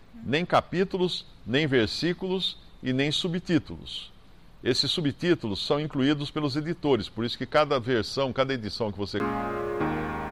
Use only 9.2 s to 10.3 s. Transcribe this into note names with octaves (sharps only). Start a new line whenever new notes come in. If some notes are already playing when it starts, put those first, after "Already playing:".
Already playing: A#2 G#3 C#4 F4 G#4
D#2 D#3 A#3